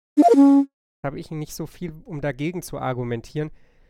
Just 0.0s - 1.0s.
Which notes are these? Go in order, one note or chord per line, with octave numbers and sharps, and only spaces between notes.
D4
F5
A#4
C#4